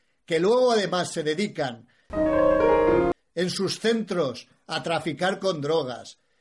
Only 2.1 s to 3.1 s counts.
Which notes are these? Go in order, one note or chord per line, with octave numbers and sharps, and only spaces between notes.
F#2 D#3 D#5
C#5
C5
C#5
C5
A#4
G#4
C#3 F3 F4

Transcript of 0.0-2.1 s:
que luego además se dedican